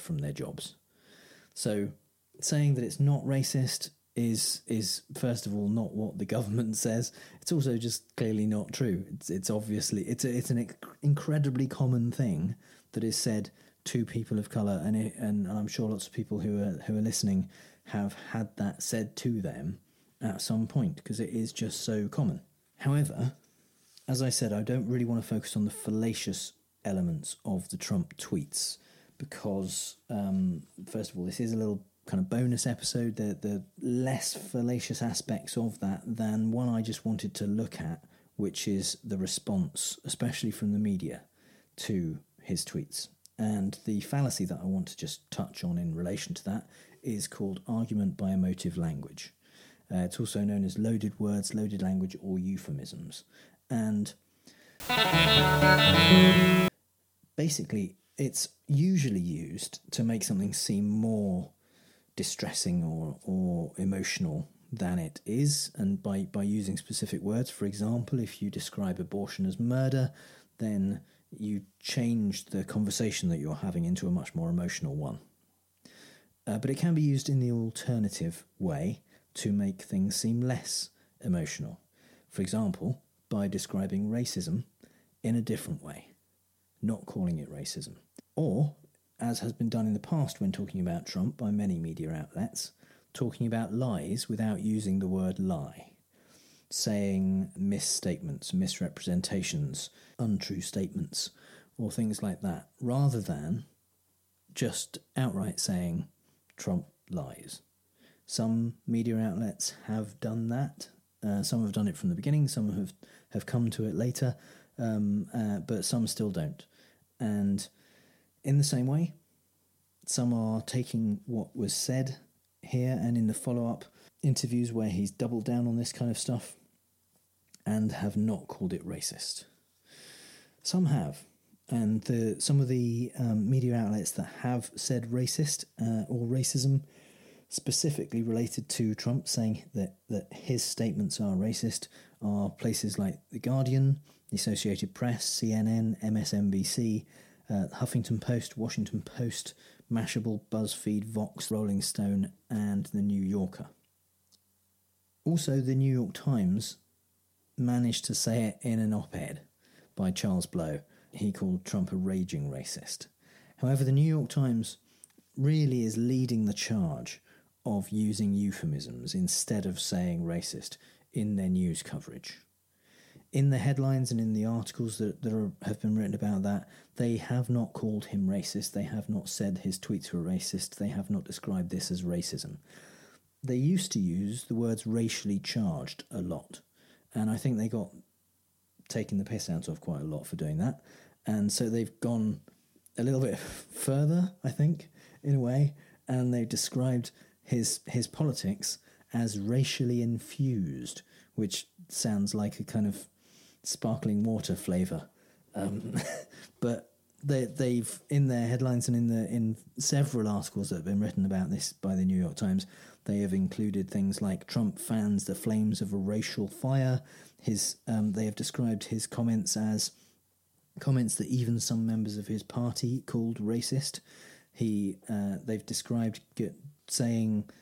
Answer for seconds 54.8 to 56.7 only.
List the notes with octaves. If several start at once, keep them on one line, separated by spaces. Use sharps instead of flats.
B3
A3
F#3
D2 E3
A3
D3 F#3
F#3 D4
A3
F#2
E3
F#3
F#3